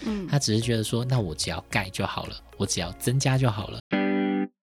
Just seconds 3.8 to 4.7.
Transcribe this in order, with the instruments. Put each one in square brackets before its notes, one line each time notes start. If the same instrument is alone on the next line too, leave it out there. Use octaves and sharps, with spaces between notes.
[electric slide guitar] G3 B3 D4 G4